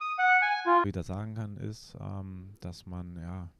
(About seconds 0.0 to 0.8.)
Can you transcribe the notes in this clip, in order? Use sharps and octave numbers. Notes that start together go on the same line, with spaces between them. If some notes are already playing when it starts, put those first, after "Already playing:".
D#6
F#5
G#5
F4